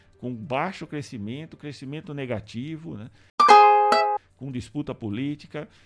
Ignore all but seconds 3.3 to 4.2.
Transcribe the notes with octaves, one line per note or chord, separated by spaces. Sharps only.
D6
G#4 C5 C6
E5